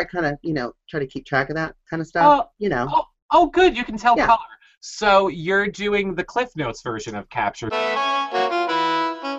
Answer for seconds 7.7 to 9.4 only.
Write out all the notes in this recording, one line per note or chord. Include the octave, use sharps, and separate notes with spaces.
A3 B3 E5
G#5 C#6
A#3 F#4 C#5
F4
E4 B4
C#4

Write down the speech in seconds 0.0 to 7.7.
I kind of, you know, try to keep track of that kind of stuff. Oh, you know. oh, oh, good. You can tell Yeah. color. So you're doing the Cliff Notes version of Capture.